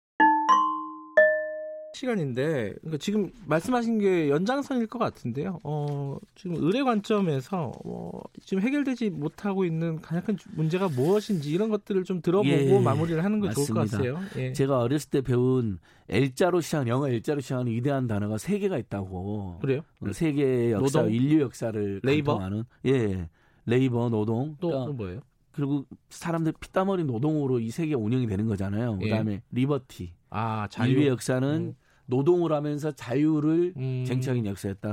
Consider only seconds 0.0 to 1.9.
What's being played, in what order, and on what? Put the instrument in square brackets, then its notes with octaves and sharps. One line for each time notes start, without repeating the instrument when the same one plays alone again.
[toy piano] D#4
C6 C#6
D#5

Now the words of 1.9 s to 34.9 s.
시간인데, 그러니까 지금 말씀하신 게 연장선일 것 같은데요. 어, 지금 의뢰 관점에서, 어, 지금 해결되지 못하고 있는 가장 큰 문제가 무엇인지 이런 것들을 좀 들어보고 예, 마무리를 하는 거 좋을 것. 같아요. 예. 제가 어렸을 때 배운 L자로 시작한 영어 L자로 시작하는 위대한 단어가 세 개가 있다고. 그래요? 어, 세계의 역사, 노동? 인류 역사를 labor? 관통하는 예, labor 노동. 또, 그러니까 또 뭐예요? 그리고 사람들 피땀 흘린 노동으로 이 세계 운영이 되는 거잖아요. 예. 그다음에 liberty. 아, 자유. 인류의 역사는 음. 노동을 하면서 자유를 음. 쟁취하는 역사였다.